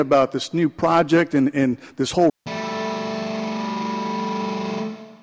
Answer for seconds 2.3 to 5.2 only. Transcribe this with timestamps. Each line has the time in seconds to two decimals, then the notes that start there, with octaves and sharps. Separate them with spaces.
2.47 G3 A3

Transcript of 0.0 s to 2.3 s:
about this new project and, and this whole